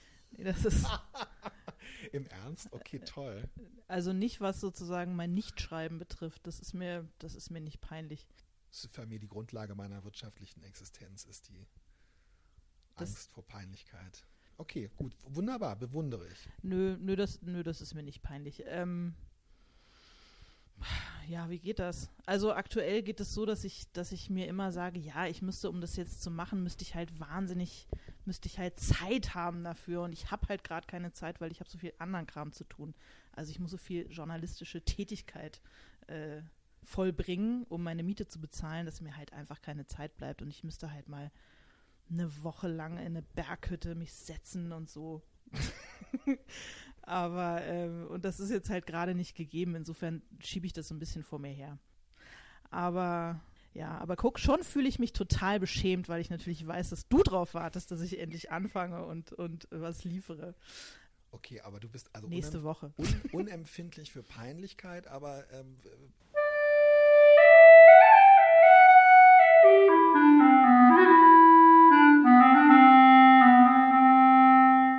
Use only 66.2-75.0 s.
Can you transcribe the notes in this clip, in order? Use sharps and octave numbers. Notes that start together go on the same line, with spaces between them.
D5
E5
F#5
A5
G5
E5
F#5
F#5
E5
G4
E4
D4
C4
B3
E4
F#4
E4
D4
B3
C4
D4
C4
B3
C4
C4